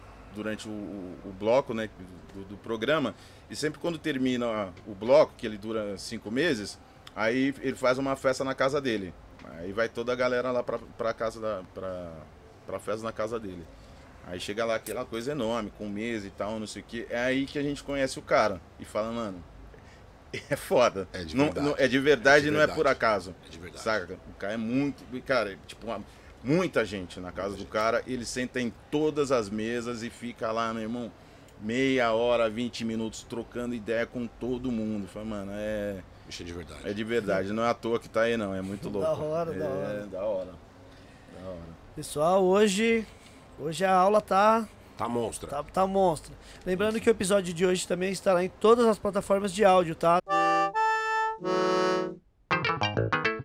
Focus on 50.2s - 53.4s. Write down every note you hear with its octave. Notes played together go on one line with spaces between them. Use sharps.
E3 G4 D5
A4 A5
E3 F#3 A3
D#3 F3 G4 C5
E3 A4 A#4
G#2 G5 A#5
A1
D#3 B3 G#4
A3 E4 A4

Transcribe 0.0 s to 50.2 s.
durante o, o- bloco, né? Do, do programa. E sempre quando termina o bloco, que ele dura cinco meses, aí ele faz uma festa na casa dele. Aí vai toda a galera lá pra, pra casa da. Pra, pra festa na casa dele. Aí chega lá aquela coisa enorme, com mesa e tal, não sei o que. É aí que a gente conhece o cara. E fala, mano, é foda. É de Não- verdade. não- é de verdade, É de não é por acaso. É de verdade. Saca? O cara é muito. Cara, é tipo, uma- muita gente na casa do cara. Ele senta em todas as mesas e fica lá, meu irmão, meia hora, 20 minutos trocando ideia com todo mundo. Fala, mano, é, Bicho é de verdade. é de verdade. Não é à toa que tá aí, não. É muito louco. Da hora, é, da hora. Da hora. Da hora. Pessoal, hoje, hoje a aula tá, Tá monstra. tá, tá monstra. Lembrando que o episódio de hoje também estará em todas as plataformas de áudio, tá?